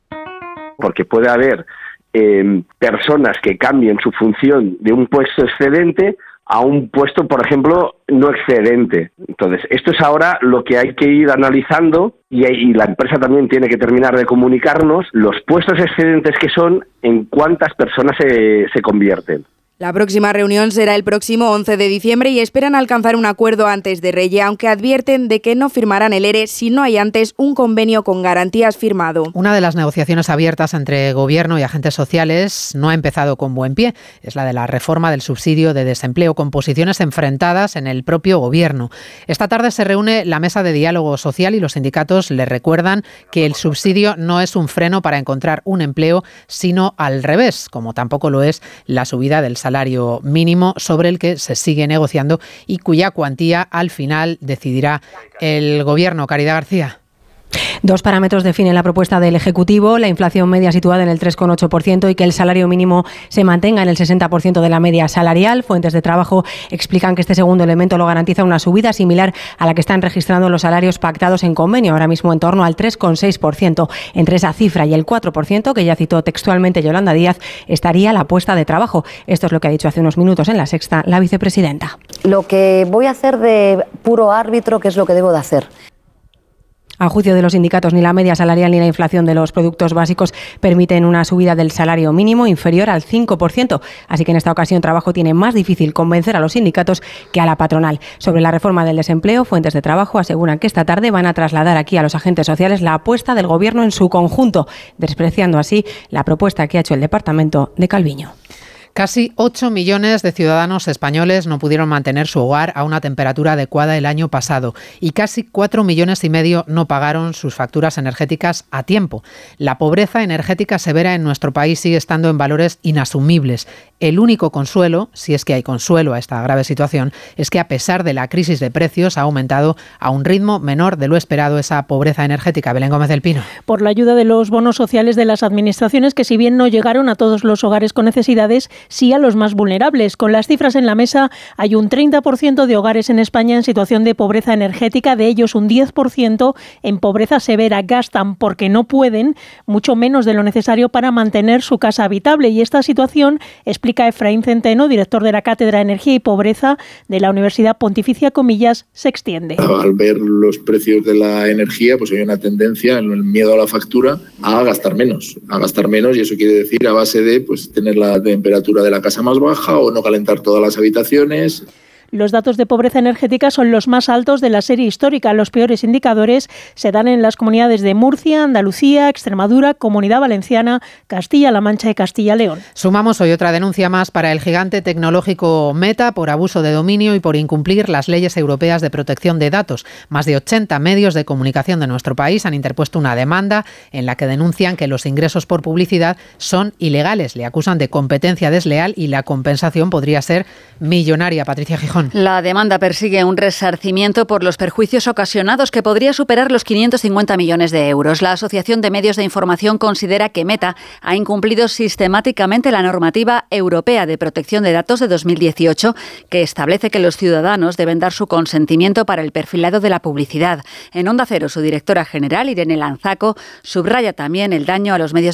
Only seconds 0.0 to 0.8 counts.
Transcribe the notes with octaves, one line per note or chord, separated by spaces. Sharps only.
D#4
F#4
F4
D#4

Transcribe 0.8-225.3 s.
Porque puede haber eh, personas que cambien su función de un puesto excedente a un puesto, por ejemplo, no excedente. Entonces, esto es ahora lo que hay que ir analizando y, y, la empresa también tiene que terminar de comunicarnos los puestos excedentes que son, en cuántas personas se, se convierten. La próxima reunión será el próximo 11 de diciembre y esperan alcanzar un acuerdo antes de Reyes, aunque advierten de que no firmarán el ERE si no hay antes un convenio con garantías firmado. Una de las negociaciones abiertas entre gobierno y agentes sociales no ha empezado con buen pie. Es la de la reforma del subsidio de desempleo, con posiciones enfrentadas en el propio gobierno. Esta tarde se reúne la mesa de diálogo social y los sindicatos le recuerdan que el subsidio no es un freno para encontrar un empleo, sino al revés, como tampoco lo es la subida del salario salario mínimo sobre el que se sigue negociando y cuya cuantía al final decidirá el Gobierno. Caridad García. Dos parámetros definen la propuesta del Ejecutivo, la inflación media situada en el 3,8% y que el salario mínimo se mantenga en el 60% de la media salarial. Fuentes de trabajo explican que este segundo elemento lo garantiza una subida similar a la que están registrando los salarios pactados en convenio, ahora mismo en torno al 3,6%. Entre esa cifra y el 4%, que ya citó textualmente Yolanda Díaz, estaría la puesta de trabajo. Esto es lo que ha dicho hace unos minutos en la sexta la vicepresidenta. Lo que voy a hacer de puro árbitro, ¿qué es lo que debo de hacer? A juicio de los sindicatos, ni la media salarial ni la inflación de los productos básicos permiten una subida del salario mínimo inferior al 5%. Así que en esta ocasión Trabajo tiene más difícil convencer a los sindicatos que a la patronal. Sobre la reforma del desempleo, fuentes de trabajo aseguran que esta tarde van a trasladar aquí a los agentes sociales la apuesta del Gobierno en su conjunto, despreciando así la propuesta que ha hecho el Departamento de Calviño. Casi 8 millones de ciudadanos españoles no pudieron mantener su hogar a una temperatura adecuada el año pasado y casi 4 millones y medio no pagaron sus facturas energéticas a tiempo. La pobreza energética severa en nuestro país sigue estando en valores inasumibles. El único consuelo, si es que hay consuelo a esta grave situación, es que a pesar de la crisis de precios ha aumentado a un ritmo menor de lo esperado esa pobreza energética. Belén Gómez del Pino. Por la ayuda de los bonos sociales de las administraciones que si bien no llegaron a todos los hogares con necesidades, sí a los más vulnerables. Con las cifras en la mesa, hay un 30% de hogares en España en situación de pobreza energética, de ellos un 10% en pobreza severa. Gastan porque no pueden, mucho menos de lo necesario para mantener su casa habitable. Y esta situación, explica Efraín Centeno, director de la Cátedra de Energía y Pobreza de la Universidad Pontificia Comillas, se extiende. Al ver los precios de la energía, pues hay una tendencia en el miedo a la factura a gastar menos, a gastar menos y eso quiere decir a base de pues tener la temperatura de la casa más baja o no calentar todas las habitaciones. Los datos de pobreza energética son los más altos de la serie histórica. Los peores indicadores se dan en las comunidades de Murcia, Andalucía, Extremadura, Comunidad Valenciana, Castilla-La Mancha y Castilla-León. Sumamos hoy otra denuncia más para el gigante tecnológico Meta por abuso de dominio y por incumplir las leyes europeas de protección de datos. Más de 80 medios de comunicación de nuestro país han interpuesto una demanda en la que denuncian que los ingresos por publicidad son ilegales. Le acusan de competencia desleal y la compensación podría ser millonaria. Patricia Gijón. La demanda persigue un resarcimiento por los perjuicios ocasionados que podría superar los 550 millones de euros. La Asociación de Medios de Información considera que Meta ha incumplido sistemáticamente la normativa europea de protección de datos de 2018, que establece que los ciudadanos deben dar su consentimiento para el perfilado de la publicidad. En Onda Cero, su directora general, Irene Lanzaco, subraya también el daño a los medios